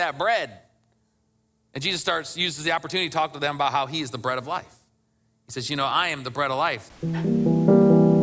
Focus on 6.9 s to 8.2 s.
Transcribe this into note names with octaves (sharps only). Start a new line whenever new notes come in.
E3
G3 A#3
E3
G3 A#3
E3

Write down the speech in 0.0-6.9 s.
that bread. And Jesus starts, uses the opportunity to talk to them about how he is the bread of life. He says, You know, I am the bread of life.